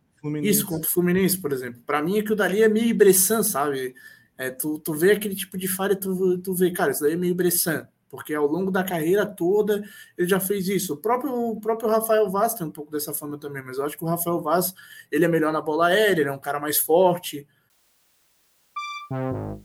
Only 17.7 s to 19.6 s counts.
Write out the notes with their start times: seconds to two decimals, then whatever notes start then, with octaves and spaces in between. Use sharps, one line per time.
18.76 D6
19.10 C3
19.31 G#1